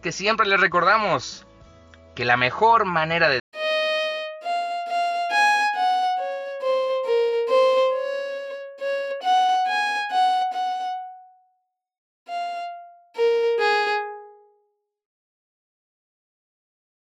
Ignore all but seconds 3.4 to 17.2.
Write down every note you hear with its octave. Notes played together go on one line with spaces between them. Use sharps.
D#5
F5
F5
G#5
F#5
C#5
C5
A#4
C5
C#5
C#5
F#5
G#5
F#5
F#5
F5
A#4
G#4